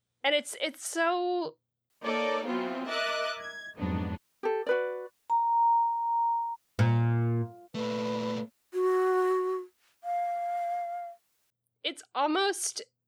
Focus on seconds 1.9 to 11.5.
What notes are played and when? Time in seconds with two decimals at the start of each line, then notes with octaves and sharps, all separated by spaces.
2.04 A#3 D#4 A4 C#5 D5
2.46 E3 F#3 B3 C4 F4
2.89 A#4 D#5 E5 D6 F#6 A6
3.39 G#6
3.78 F2 G#2 F#3 B3 D4
4.43 G4 A4
4.67 F#4 B4 D5
5.30 A#5
6.79 A#2
7.75 A#2 A3 B4
8.74 F#4
10.04 F5